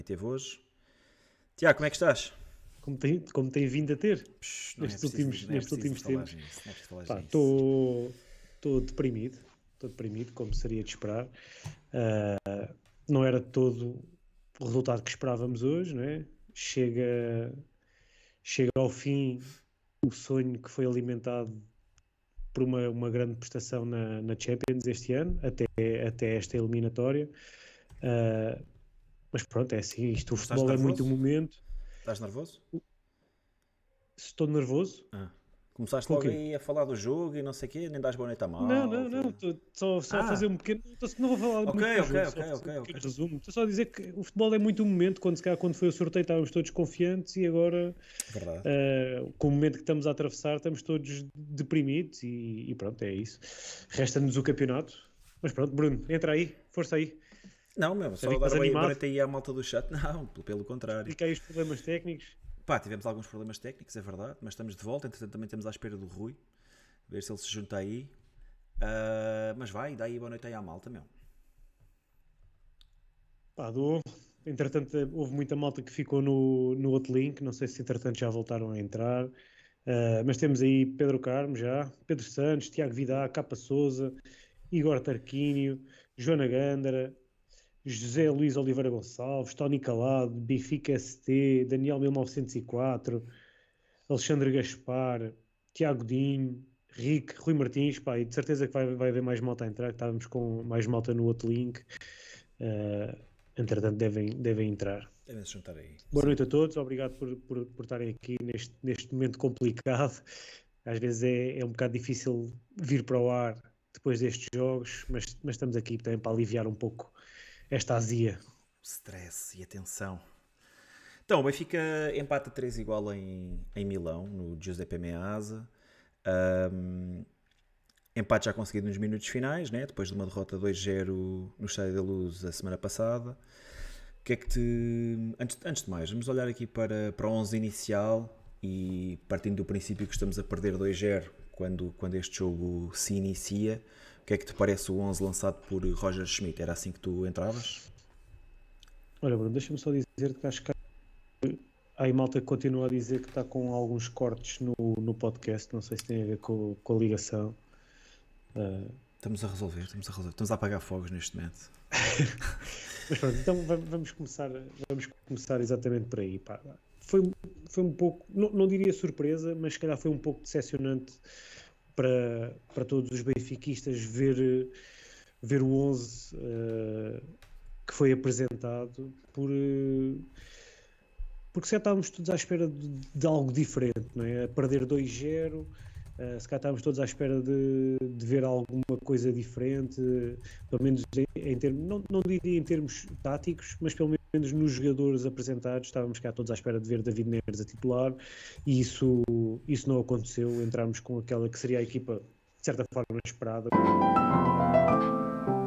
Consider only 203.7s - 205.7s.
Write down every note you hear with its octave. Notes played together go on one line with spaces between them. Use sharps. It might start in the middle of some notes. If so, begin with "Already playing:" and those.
G2 F3 A3 C4 E4 B5
B5
G5
E6
F2 C3 F3 C6
B5
F5
E5
E3 A3 C4 D6
C3 G3